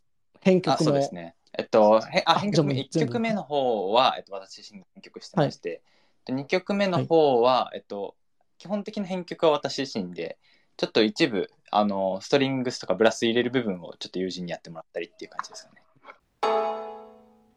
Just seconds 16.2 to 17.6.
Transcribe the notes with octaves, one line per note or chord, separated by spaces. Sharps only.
A3 B3 G#4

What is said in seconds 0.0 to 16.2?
あ、編曲も？そうですね。えっと、へああ編曲、1じゃあもう全部曲目の方は、えっと、私、新曲してまして、2曲目の方は、えっと、基本的な編曲は私自身で、ちょっと一部、あの、ストリングスとかブラス入れる部分をちょっと友人にやってもらったりっていう感じですかね。